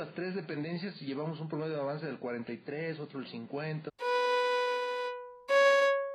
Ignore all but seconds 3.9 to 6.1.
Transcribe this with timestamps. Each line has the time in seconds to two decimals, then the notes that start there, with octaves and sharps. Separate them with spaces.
4.02 B4
5.50 C#5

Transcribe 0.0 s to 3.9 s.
las tres dependencias llevamos un promedio de avance del 43, otro el 50,